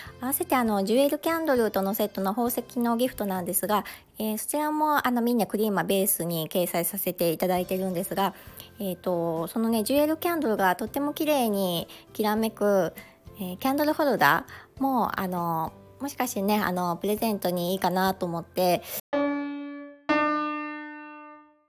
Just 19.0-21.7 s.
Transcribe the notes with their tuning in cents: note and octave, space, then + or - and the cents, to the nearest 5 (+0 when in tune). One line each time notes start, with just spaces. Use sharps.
D4 -45
D4 +35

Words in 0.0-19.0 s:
合わせてあのジュエルキャンドルとのセットの宝石のギフトなんですが、えー、そちらもあのミンネクリーマベースに掲載させていただいてるんですが、えーと、そのねジュエルキャンドルがとっても綺麗にきらめく、えー、キャンドルホルダーもあのもしかしてねあのプレゼントにいいかなと思って、